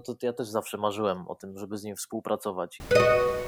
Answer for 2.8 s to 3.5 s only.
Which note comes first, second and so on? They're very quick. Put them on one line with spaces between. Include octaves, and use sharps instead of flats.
B4 D#5 F#4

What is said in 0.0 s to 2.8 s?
to ja też zawsze marzyłem o tym, żeby z nim współpracować